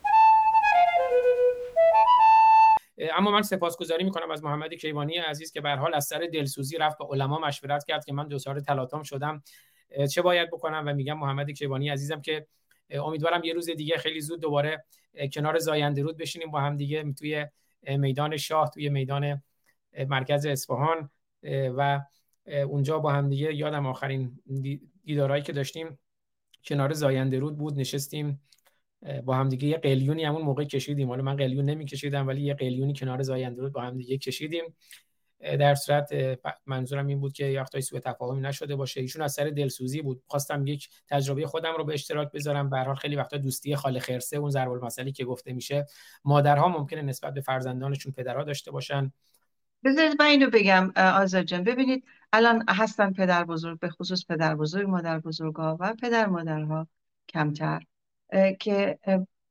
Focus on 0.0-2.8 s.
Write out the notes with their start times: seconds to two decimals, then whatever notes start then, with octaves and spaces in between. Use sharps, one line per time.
0.04 G#5
0.11 A5
0.52 A5
0.61 G#5
0.73 F5
0.85 F5
0.97 C5
1.09 B4
1.22 B4
1.34 B4
1.76 E5
1.92 A5
2.05 B5
2.18 A5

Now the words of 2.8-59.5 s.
اما من سپاسگزاری می‌کنم از محمد کیوانی عزیز که به حال از سر دلسوزی رفت با علما مشورت کرد که من دچار تلاطم شدم. چه باید بکنم؟ و میگم محمد کیوانی عزیزم که امیدوارم یه روز دیگه خیلی زود دوباره کنار زاینده رود بشینیم با هم دیگه توی میدان شاه توی میدان مرکز اصفهان و اونجا با هم دیگه یادم آخرین دیدارایی که داشتیم کنار زاینده رود بود نشستیم با هم دیگه یه قلیونی همون موقع کشیدیم. حالا من قلیون نمیکشیدم ولی یه قلیونی کنار زاینده رود با هم دیگه کشیدیم. در صورت منظورم این بود که یه سوء تفاهمی نشده باشه. ایشون از سر دلسوزی بود. خواستم یک تجربه خودم رو به اشتراک بذارم. به خیلی وقتا دوستی خاله خرسه اون ضرب المثلی که گفته میشه مادرها ممکنه نسبت به فرزندانشون پدرها داشته باشن. بذارید من اینو بگم آزاد جان. ببینید الان هستن پدر بزرگ به خصوص پدر بزرگ مادر بزرگا و پدر مادرها کمتر که